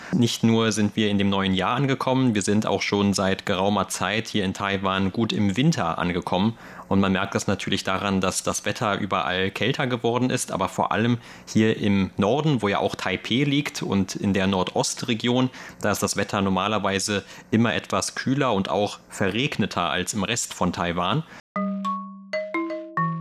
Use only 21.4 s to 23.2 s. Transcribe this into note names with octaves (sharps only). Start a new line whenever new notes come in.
G3
C#6
D#5
E4
D#5
E3